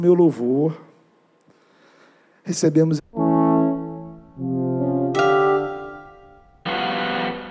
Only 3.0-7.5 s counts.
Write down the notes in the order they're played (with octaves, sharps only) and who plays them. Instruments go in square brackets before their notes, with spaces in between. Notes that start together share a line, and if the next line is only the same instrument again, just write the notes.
[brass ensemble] E3 A3 C#4
C3 F3
[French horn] C#4
[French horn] D3 [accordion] G4 [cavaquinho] E5 F5
[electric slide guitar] F3 G3 B3 F4 F#4